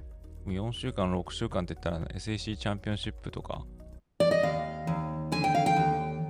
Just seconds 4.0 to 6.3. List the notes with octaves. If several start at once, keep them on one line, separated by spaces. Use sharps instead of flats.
D5
D#5
D#2 F5
D#2
D3 G#5
G5
F5
G5
D#2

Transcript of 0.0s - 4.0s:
4週間、6週間って言ったら、SAC チャンピオンシップとか、